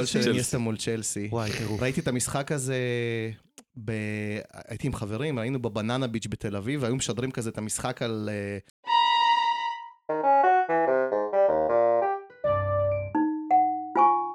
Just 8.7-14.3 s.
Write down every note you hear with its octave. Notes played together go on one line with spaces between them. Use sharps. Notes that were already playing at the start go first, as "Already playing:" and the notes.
A#5 B5
D#3
C#4
F#4
E3
C3
G#2
G3
D#2
A#2
G4
B4
C2 G2 D5
D7
D#4
F#5
F4 G#5 C#6